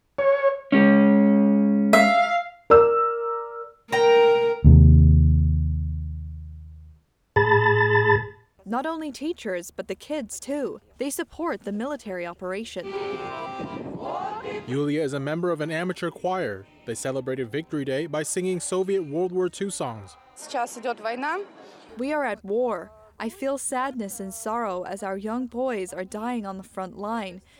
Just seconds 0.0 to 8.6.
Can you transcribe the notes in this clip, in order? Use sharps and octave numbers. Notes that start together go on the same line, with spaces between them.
C#5
G#3 C#4
E5 F5
A#4 D5 E6
A#4 G5 A#5
D#2 C3
A2 G#4 A5 B5 A6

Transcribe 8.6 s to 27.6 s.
Not only teachers, but the kids too. They support the military operation. Yulia is a member of an amateur choir. They celebrated Victory Day by singing Soviet World War II songs. We are at war. I feel sadness and sorrow as our young boys are dying on the front line.